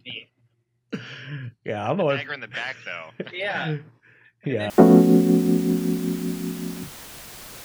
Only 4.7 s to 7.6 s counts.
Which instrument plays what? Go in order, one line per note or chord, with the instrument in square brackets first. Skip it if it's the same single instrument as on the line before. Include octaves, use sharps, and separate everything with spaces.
[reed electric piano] F3 A3 B3 C#4 F#4